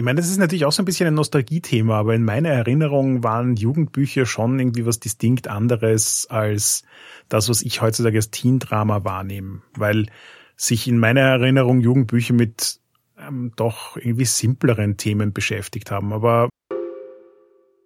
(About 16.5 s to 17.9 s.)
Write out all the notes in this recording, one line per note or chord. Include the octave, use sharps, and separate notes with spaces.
F4 G4 G#4 C5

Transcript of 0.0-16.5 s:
ich meine, das ist natürlich auch so ein bisschen ein Nostalgiethema, aber in meiner Erinnerung waren Jugendbücher schon irgendwie was distinkt anderes als das, was ich heutzutage als Teen-Drama wahrnehme, weil sich in meiner Erinnerung Jugendbücher mit ähm, doch irgendwie simpleren Themen beschäftigt haben. Aber